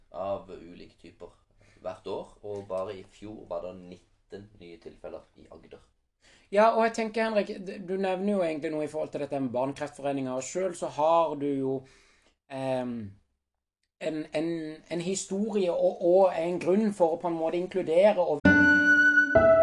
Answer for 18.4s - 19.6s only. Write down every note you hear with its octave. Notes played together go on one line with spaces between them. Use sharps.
D4 F#6
E5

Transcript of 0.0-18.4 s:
Av ulike typer hvert år. Og bare i fjor var det 19 nye tilfeller i Agder. Ja, og jeg tenker, Henrik, du nevner jo egentlig noe i forhold til dette med Barnekreftforeninga. Og sjøl så har du jo eh, en, en, en historie og, og, en grunn for å på en måte inkludere og